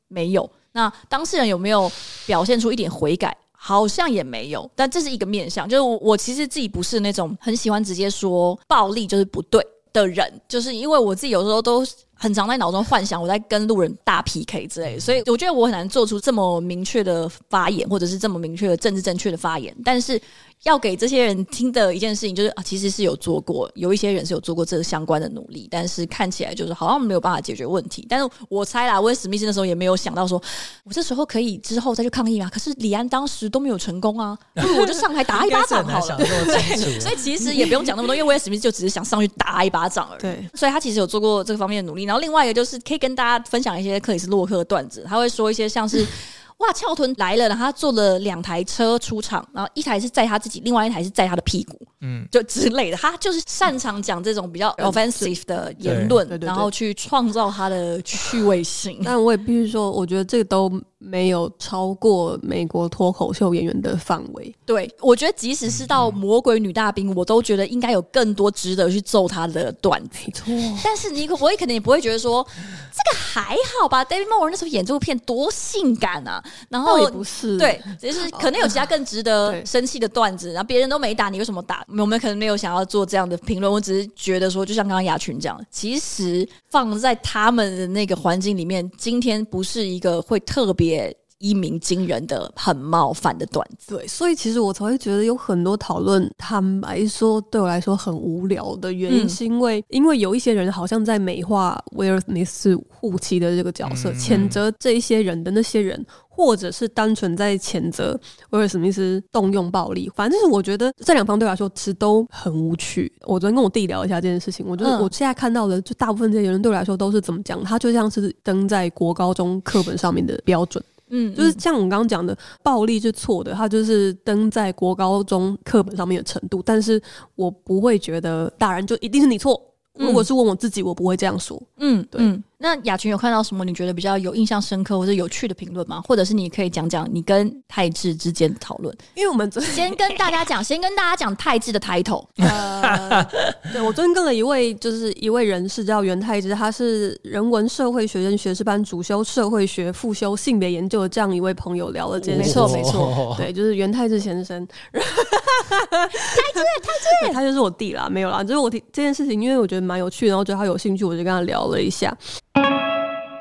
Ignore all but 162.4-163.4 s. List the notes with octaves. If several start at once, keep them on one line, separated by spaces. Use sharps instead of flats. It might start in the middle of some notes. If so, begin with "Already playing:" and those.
C#4
C#5
E5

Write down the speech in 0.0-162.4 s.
没有。那当事人有没有表现出一点悔改？好像也没有。但这是一个面向，就是我，我其实自己不是那种很喜欢直接说暴力就是不对的人，就是因为我自己有时候都 很常在脑中幻想我在跟路人大 PK 之类的，所以我觉得我很难做出这么明确的发言，或者是这么明确的政治正确的发言，但是。要给这些人听的一件事情，就是啊，其实是有做过，有一些人是有做过这个相关的努力，但是看起来就是好像没有办法解决问题。但是我猜啦，威尔史密斯那时候也没有想到说，我这时候可以之后再去抗议嘛。可是李安当时都没有成功啊，不 如我就上台打一巴掌好了。所以其实也不用讲那么多，因为威尔史密斯就只是想上去打一巴掌而已。对，所以他其实有做过这个方面的努力。然后另外一个就是可以跟大家分享一些克里斯洛克的段子，他会说一些像是。哇，翘臀来了，然后他坐了两台车出场，然后一台是载他自己，另外一台是载他的屁股，嗯，就之类的。他就是擅长讲这种比较 offensive 的言论，然后去创造他的趣味性。但我也必须说，我觉得这个都。没有超过美国脱口秀演员的范围。对，我觉得即使是到《魔鬼女大兵》，我都觉得应该有更多值得去揍他的段子。没错，但是你可我也，可能也不会觉得说 这个还好吧？David Moore 那时候演这部片多性感啊！然后也不是，对， 只是可能有其他更值得生气的段子。然后别人都没打，你为什么打？我们可能没有想要做这样的评论。我只是觉得说，就像刚刚雅群讲，其实放在他们的那个环境里面，今天不是一个会特别。一鸣惊人的、很冒犯的段子，对，所以其实我才会觉得有很多讨论，坦白说对我来说很无聊的原因，是因为、嗯、因为有一些人好像在美化威尔史密斯护妻的这个角色，谴责、嗯、这一些人的那些人，或者是单纯在谴责威尔史密斯动用暴力，反正就是我觉得这两方对我来说其实都很无趣。我昨天跟我弟聊一下这件事情，我觉得我现在看到的就大部分这些人对我来说都是怎么讲，他就像是登在国高中课本上面的标准。嗯，就是像我们刚刚讲的，暴力是错的，它就是登在国高中课本上面的程度。但是我不会觉得打人就一定是你错。如果是问我自己，我不会这样说。嗯，对。嗯那雅群有看到什么你觉得比较有印象深刻或者有趣的评论吗？或者是你可以讲讲你跟泰治之间的讨论？因为我们先跟大家讲， 先跟大家讲泰治的 title。呃，对，我昨天跟了一位就是一位人士叫袁泰治，他是人文社会学院学士班主修社会学，副修性别研究的这样一位朋友聊了这件事。没错，没错，对，就是袁泰治先生。泰治，泰治，他就是我弟啦，没有啦，就是我这件事情，因为我觉得蛮有趣，然后觉得他有兴趣，我就跟他聊了一下。